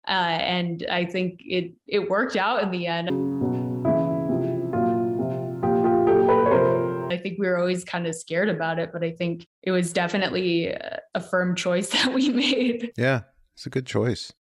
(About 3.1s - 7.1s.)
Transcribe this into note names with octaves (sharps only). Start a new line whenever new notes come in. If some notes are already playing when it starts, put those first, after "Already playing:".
Already playing: C#3 F#3
B2 F#3
C#3 E3 E4
C3 F3
A#2 F#3 F4
C3 F3
A#2 F3 F4 G4
F4 G4
A#2 F#3 G4 A4
A4 B4
C#5
C3 F3 A#4 C5